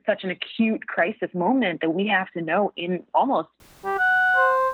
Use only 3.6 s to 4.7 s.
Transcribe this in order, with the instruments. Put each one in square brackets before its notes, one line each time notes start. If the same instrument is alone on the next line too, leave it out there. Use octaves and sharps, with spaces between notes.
[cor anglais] G4
F#5
[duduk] C5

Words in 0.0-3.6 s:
such an acute crisis moment that we have to know in almost